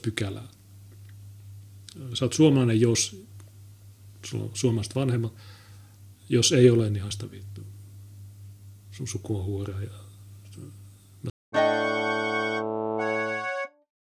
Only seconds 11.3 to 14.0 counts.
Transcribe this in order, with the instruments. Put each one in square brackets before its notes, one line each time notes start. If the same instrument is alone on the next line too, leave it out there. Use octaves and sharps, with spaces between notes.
[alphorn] A2 [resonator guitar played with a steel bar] D4 D#5 G5 [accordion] F#5 C#6 G6
[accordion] C#5 F#5